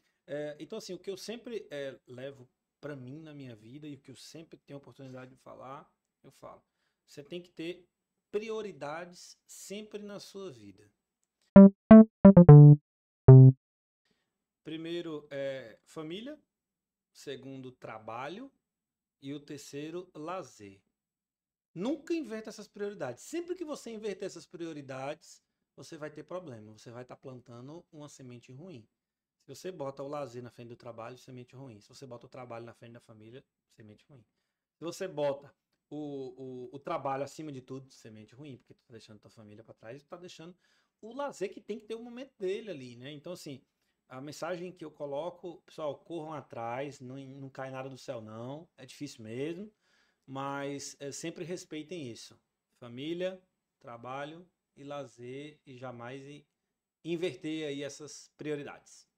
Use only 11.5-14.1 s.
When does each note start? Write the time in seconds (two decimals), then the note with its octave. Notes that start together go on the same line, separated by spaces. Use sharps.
11.56 G3
11.91 A3
12.25 G3
12.37 F3
12.49 D3
13.28 C3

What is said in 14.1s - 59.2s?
Primeiro, é, família. Segundo, trabalho. E o terceiro, lazer. Nunca inverta essas prioridades. Sempre que você inverter essas prioridades, você vai ter problema. Você vai estar tá plantando uma semente ruim. Se você bota o lazer na frente do trabalho, semente ruim. Se você bota o trabalho na frente da família, semente ruim. Se você bota o, o, o trabalho acima de tudo, semente ruim, porque tu tá deixando tua família para trás tu tá deixando o lazer que tem que ter o momento dele ali, né? Então, assim, a mensagem que eu coloco, pessoal, corram atrás, não, não cai nada do céu, não. É difícil mesmo, mas é, sempre respeitem isso. Família, trabalho e lazer e jamais inverter aí essas prioridades.